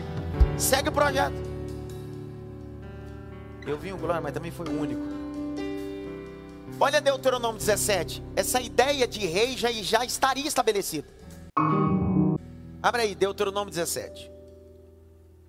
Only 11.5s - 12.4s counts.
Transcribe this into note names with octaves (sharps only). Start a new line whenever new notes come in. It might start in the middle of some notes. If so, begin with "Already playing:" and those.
D#3 C#6 D#6
G3
F#2
F#2
D#3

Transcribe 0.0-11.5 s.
segue o projeto. Eu vi um glória, mas também foi o único. Olha Deuteronômio 17. Essa ideia de rei já, já estaria estabelecida.